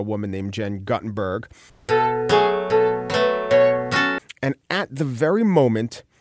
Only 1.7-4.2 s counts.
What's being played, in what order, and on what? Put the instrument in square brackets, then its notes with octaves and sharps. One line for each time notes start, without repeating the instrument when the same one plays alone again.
[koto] B2 [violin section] A4
[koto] F#3 A3 [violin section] G#4
[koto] B2 [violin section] A4
[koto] F#3 A3 [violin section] B4
[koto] B2 [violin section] C#5
[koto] F#3 C#4 F#4 A4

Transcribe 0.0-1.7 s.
woman named Jen Guttenberg.